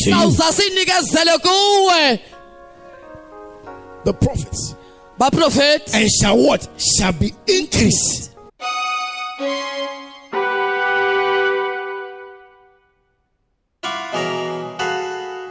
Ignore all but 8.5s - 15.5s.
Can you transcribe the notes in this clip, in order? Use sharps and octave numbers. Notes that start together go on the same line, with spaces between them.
F#5 D#6
C#4 C6
G4 B4 F#5
E4 F4 F5 F#5 C#6 D6
B2 E3 G#4 A#4 C#5 A#5
F#4 G#4 A4 B4 F5 F#5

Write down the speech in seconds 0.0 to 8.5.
to you. sawuza sinikezele kuwe The prophets. baprofethi And shall what? Shall be increased